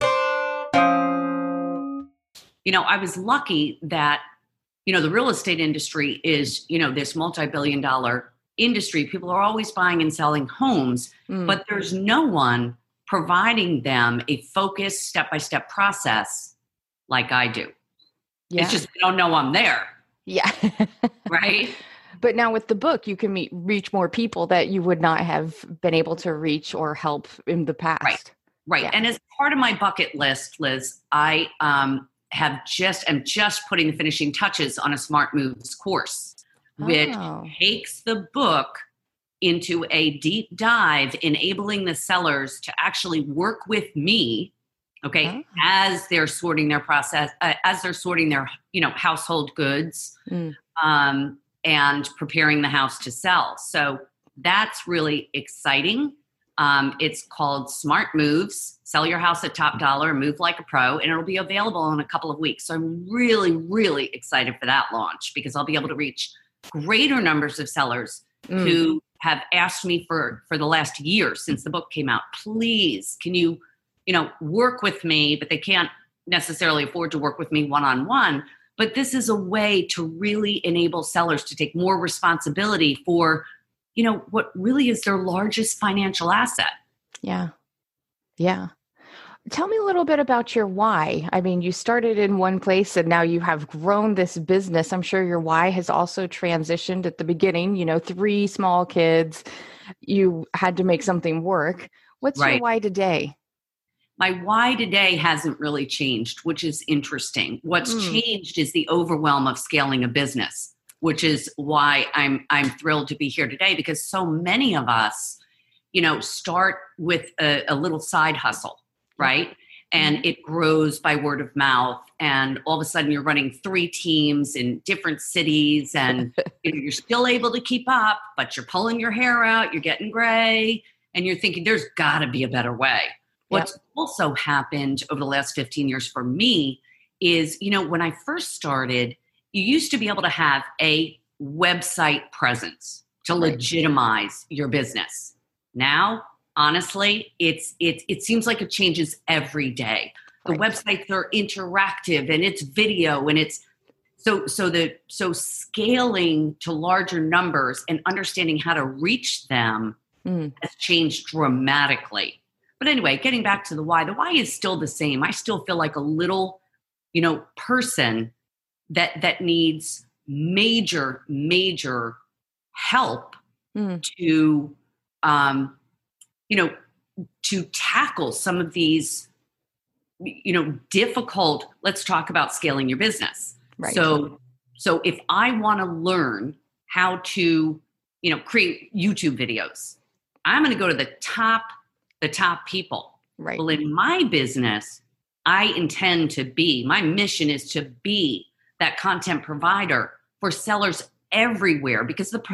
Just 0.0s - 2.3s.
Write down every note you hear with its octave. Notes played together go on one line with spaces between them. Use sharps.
D4 C5
F3 C4 C#4 F5 D#6